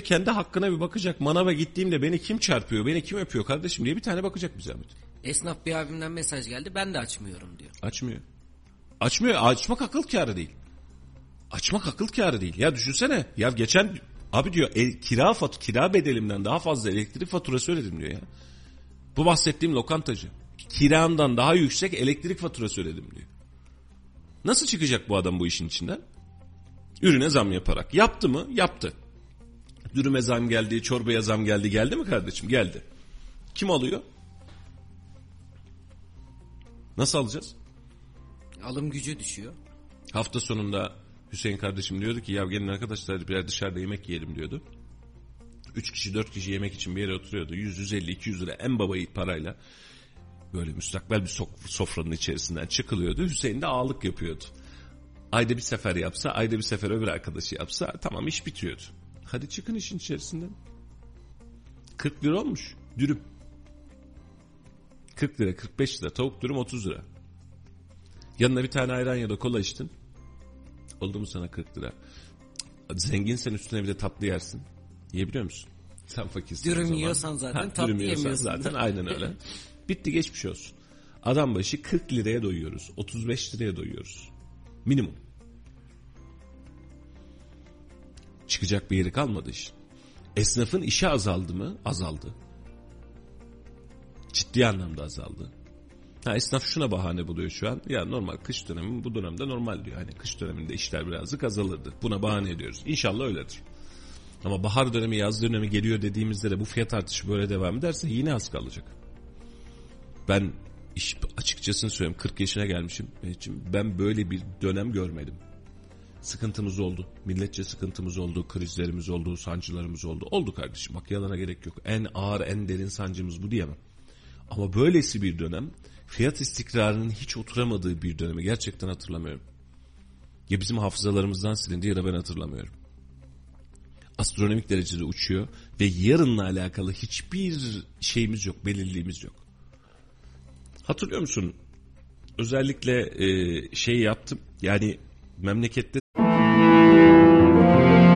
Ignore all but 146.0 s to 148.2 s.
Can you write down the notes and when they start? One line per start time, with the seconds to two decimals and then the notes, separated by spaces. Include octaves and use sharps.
146.18 E3 A3
146.36 A2
146.54 A3
146.70 A3
146.87 G3
147.05 F2
147.21 F2
147.39 F2
147.56 F3 A#3
147.74 C3
147.90 A#3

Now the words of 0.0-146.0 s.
kendi hakkına bir bakacak. Manava gittiğimde beni kim çarpıyor, beni kim öpüyor kardeşim diye bir tane bakacak bir zahmet. Esnaf bir abimden mesaj geldi ben de açmıyorum diyor. Açmıyor. Açmıyor. Açmak akıl kârı değil. Açmak akıl kârı değil. Ya düşünsene. Ya geçen abi diyor el, kira fat kira bedelimden daha fazla elektrik faturası ödedim diyor ya. Bu bahsettiğim lokantacı. Kiramdan daha yüksek elektrik faturası ödedim diyor. Nasıl çıkacak bu adam bu işin içinden? Ürüne zam yaparak. Yaptı mı? Yaptı. Dürüme zam geldi, çorbaya zam geldi. Geldi mi kardeşim? Geldi. Kim alıyor? Nasıl alacağız? Alım gücü düşüyor. Hafta sonunda Hüseyin kardeşim diyordu ki ya gelin arkadaşlar bir dışarıda yemek yiyelim diyordu. Üç kişi dört kişi yemek için bir yere oturuyordu. 100, 150, 200 lira en babayı parayla böyle müstakbel bir sofranın içerisinden çıkılıyordu. Hüseyin de ağalık yapıyordu. Ayda bir sefer yapsa, ayda bir sefer öbür arkadaşı yapsa tamam iş bitiyordu. Hadi çıkın işin içerisinden. 40 lira olmuş dürüm. 40 lira, 45 lira, tavuk dürüm 30 lira. Yanına bir tane ayran ya da kola içtin. Oldu mu sana 40 lira? Zenginsen üstüne bir de tatlı yersin. Yiyebiliyor musun? Sen fakirsin. Dürüm yiyorsan zaten ha, tatlı yemiyorsun. Zaten aynen öyle. Bitti geçmiş olsun. Adam başı 40 liraya doyuyoruz. 35 liraya doyuyoruz. Minimum. Çıkacak bir yeri kalmadı iş. Esnafın işi azaldı mı? Azaldı. Ciddi anlamda azaldı. Ha, esnaf şuna bahane buluyor şu an. Ya normal kış dönemi bu dönemde normal diyor. Hani kış döneminde işler birazcık azalırdı. Buna bahane ediyoruz. İnşallah öyledir. Ama bahar dönemi yaz dönemi geliyor dediğimizde de bu fiyat artışı böyle devam ederse yine az kalacak. Ben iş açıkçası söyleyeyim 40 yaşına gelmişim. Ben böyle bir dönem görmedim. Sıkıntımız oldu. Milletçe sıkıntımız oldu. Krizlerimiz oldu. Sancılarımız oldu. Oldu kardeşim. Bak yalana gerek yok. En ağır en derin sancımız bu diyemem. Ama böylesi bir dönem fiyat istikrarının hiç oturamadığı bir dönemi gerçekten hatırlamıyorum. Ya bizim hafızalarımızdan silindi ya da ben hatırlamıyorum. Astronomik derecede uçuyor ve yarınla alakalı hiçbir şeyimiz yok, belirliğimiz yok. Hatırlıyor musun? Özellikle e, şey yaptım. Yani memlekette